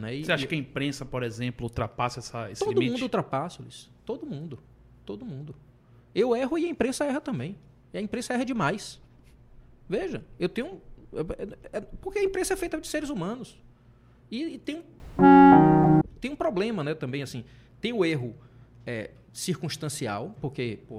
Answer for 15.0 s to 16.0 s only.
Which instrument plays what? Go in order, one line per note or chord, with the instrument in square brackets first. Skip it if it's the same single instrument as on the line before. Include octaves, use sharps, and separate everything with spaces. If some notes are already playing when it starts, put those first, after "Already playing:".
[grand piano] F#3 [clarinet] C#4
[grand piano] D#3
D#3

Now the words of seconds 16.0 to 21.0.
tem um problema, né, também, assim. Tem o erro é, circunstancial, porque